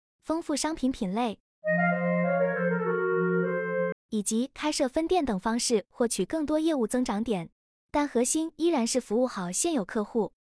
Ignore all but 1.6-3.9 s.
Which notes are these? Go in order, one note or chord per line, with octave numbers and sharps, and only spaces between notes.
F3 D#5
F5
F3 C5 D#5
F3 C#5 F5
A#4 C#5
F3 A4 C5
A#4
A4
F3 F#4 A#4
F3
F3 A4 C5
F3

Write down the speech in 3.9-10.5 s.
以及开设分店等方式获取更多业务增长点，但核心依然是服务好现有客户，